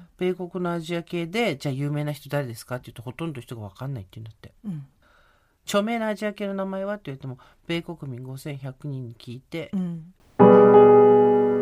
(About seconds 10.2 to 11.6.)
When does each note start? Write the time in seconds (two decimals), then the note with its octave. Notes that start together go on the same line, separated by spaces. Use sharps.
10.39 B2 G3 G#4
10.74 G#4